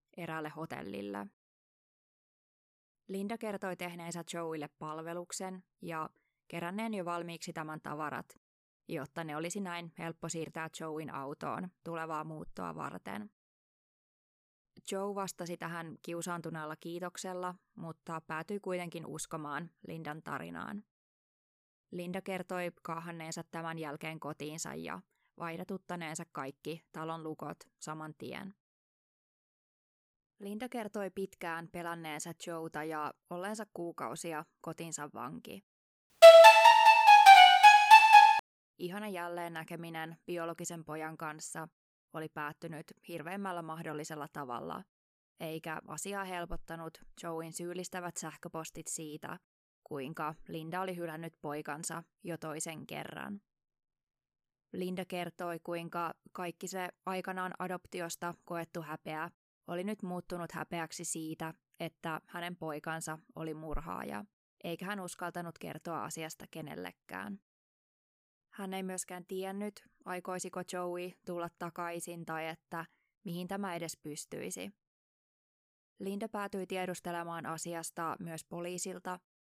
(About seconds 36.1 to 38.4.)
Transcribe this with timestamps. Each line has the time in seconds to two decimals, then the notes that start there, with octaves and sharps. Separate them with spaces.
36.22 E5
36.44 A5
36.64 A#5
36.85 A5
37.07 G#5
37.26 G5
37.35 F#5
37.63 G#5
37.90 A5
38.12 G#5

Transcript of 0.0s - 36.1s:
eräälle hotellille. Linda kertoi tehneensä Joeille palveluksen ja keränneen jo valmiiksi tämän tavarat, jotta ne olisi näin helppo siirtää Joein autoon tulevaa muuttoa varten. Joe vastasi tähän kiusaantuneella kiitoksella, mutta päätyi kuitenkin uskomaan Lindan tarinaan. Linda kertoi kaahanneensa tämän jälkeen kotiinsa ja vaihdatuttaneensa kaikki talon lukot saman tien. Linda kertoi pitkään pelanneensa Joota ja olleensa kuukausia kotinsa vanki.